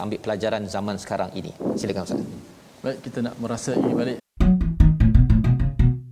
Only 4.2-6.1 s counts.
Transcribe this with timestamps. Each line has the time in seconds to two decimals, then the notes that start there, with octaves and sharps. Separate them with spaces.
4.40 F#3
4.61 E3
4.80 D#3
5.00 A2
5.14 B2
5.30 A2
5.44 B2
5.59 C#3
5.79 B2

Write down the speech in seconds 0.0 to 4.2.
ambil pelajaran zaman sekarang ini. Silakan Ustaz Baik, kita nak merasai balik